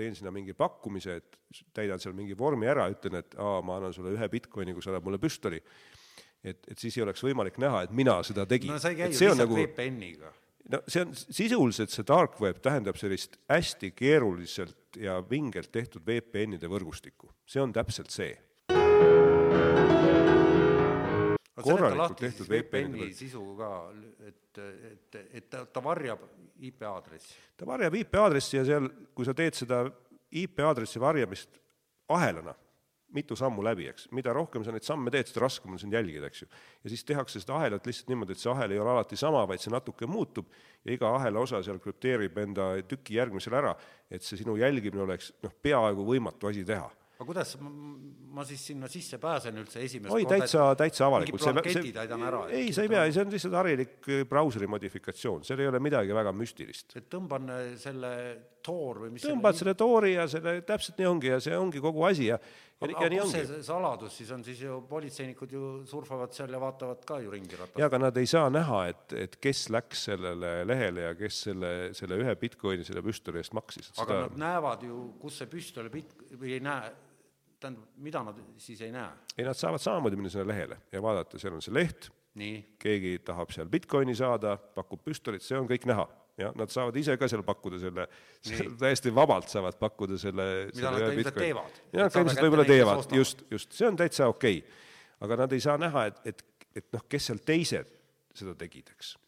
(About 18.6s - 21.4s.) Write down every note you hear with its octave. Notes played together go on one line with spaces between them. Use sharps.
F#4
E1 G#4
E2 C#3 E3
E1
E2 C#3 E3
D#2 F#4
E4
C#3 E3 C#4
E4
D#2 F#4
C#3 E3
A1
G#2 D#3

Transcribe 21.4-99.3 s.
korralikult tehtud VPN-i sisu ka, et, et, et ta, ta varjab IP aadressi. ta varjab IP aadressi ja seal, kui sa teed seda IP aadressi varjamist ahelana, mitu sammu läbi, eks. mida rohkem sa neid samme teed, seda raskem on sind jälgida, eks ju. ja siis tehakse seda ahelat lihtsalt niimoodi, et see ahel ei ole alati sama, vaid see natuke muutub ja iga ahela osa seal krüpteerib enda tüki järgmisele ära, et see sinu jälgimine oleks noh, peaaegu võimatu asi teha aga kuidas ma, siis sinna sisse pääsen üldse esimest oi, täitsa, täitsa avalikult. mingid blanketid täidan ära? ei, sa ei pea, see on lihtsalt harilik äh, brauseri modifikatsioon, seal ei ole midagi väga müstilist. et tõmban äh, selle Tor või mis tõmbad selle Tori ja selle, täpselt nii ongi ja see ongi kogu asi ja ja, aga, ja nii kus ongi. saladus siis on, siis ju politseinikud ju surfavad seal ja vaatavad ka ju ringi ratast. ja aga nad ei saa näha, et, et kes läks sellele lehele ja kes selle, selle ühe Bitcoini selle püstoli eest maksis. aga seda... nad näevad ju, kus see püstol bit- või ei näe, tähendab, mida nad siis ei näe? ei, nad saavad samamoodi minna sinna lehele ja vaadata, seal on see leht, keegi tahab seal Bitcoini saada, pakub püstolit, see on kõik näha ja nad saavad ise ka seal pakkuda selle, täiesti vabalt saavad pakkuda selle. Mida nad ka ilmselt teevad. ja nad ka ilmselt võib-olla teevad, just, just, see on täitsa okei okay. aga nad ei saa näha, et, et, et noh, kes seal teised seda tegid, eks.